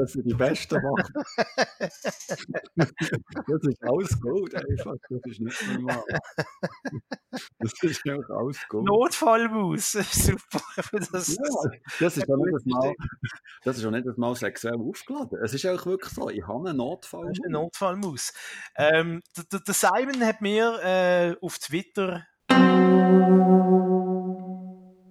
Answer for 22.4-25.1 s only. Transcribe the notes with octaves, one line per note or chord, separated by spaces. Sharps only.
F#3 C4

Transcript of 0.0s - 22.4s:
das sind die besten machen. Das ist alles gut einfach. Das ist nicht normal. Das ist einfach alles gut. Notfallmaus. Super. Das, Ja, das ist auch nicht das Mal, das ist auch nicht das Mal sexuell aufgeladen. Es ist einfach wirklich so, ich habe einen Notfall. das ist eine Notfallmaus. Ähm, der, der- der Simon hat mir äh, auf Twitter,